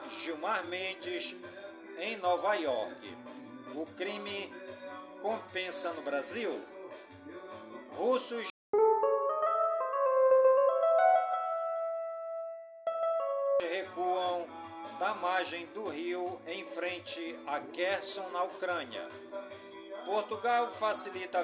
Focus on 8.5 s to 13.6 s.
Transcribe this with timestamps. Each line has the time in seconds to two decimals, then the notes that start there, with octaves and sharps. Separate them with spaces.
8.73 G#4
8.78 A4
9.03 C#5
9.29 D#5
9.42 D#5
9.46 E5
9.80 C5
9.93 C#5
10.06 C5
10.31 C5
10.44 C5
10.57 C#5
10.69 E5
10.83 E5
10.99 F#5
11.16 E5
11.33 E5
12.87 E5
13.03 E5
13.20 C#5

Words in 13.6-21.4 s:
recuam da margem do rio em frente a Kherson, na Ucrânia. Portugal facilita